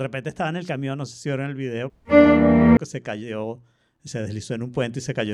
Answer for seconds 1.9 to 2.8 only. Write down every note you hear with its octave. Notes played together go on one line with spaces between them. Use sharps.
E2 E3 G3 A#3 D4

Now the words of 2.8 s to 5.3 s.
que se cayó, se deslizó en un puente y se cayó